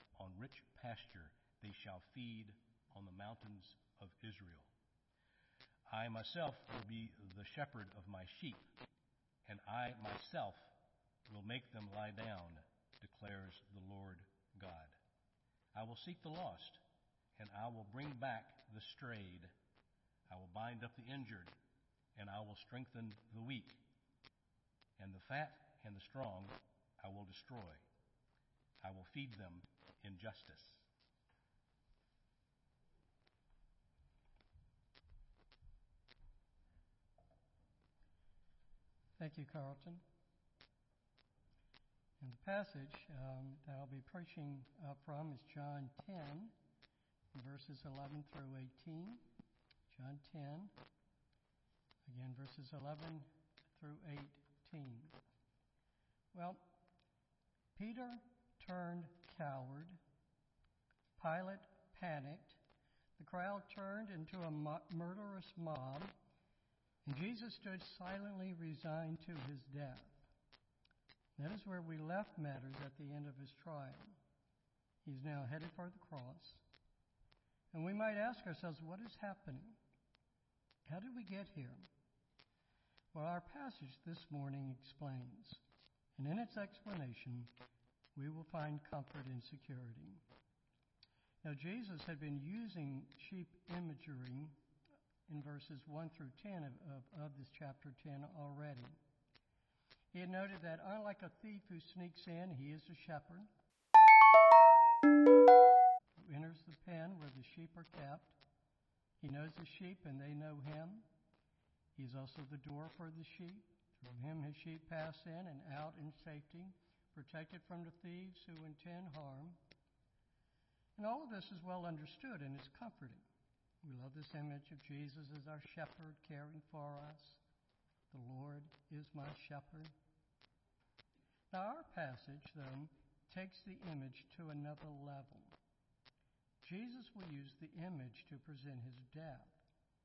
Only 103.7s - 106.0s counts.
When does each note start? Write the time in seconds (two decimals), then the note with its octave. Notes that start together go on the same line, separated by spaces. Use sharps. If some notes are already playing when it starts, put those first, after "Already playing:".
103.94 A5
104.08 C#7
104.21 C#6
104.34 E5
104.52 A#5
105.03 D4
105.26 B4
105.48 F#5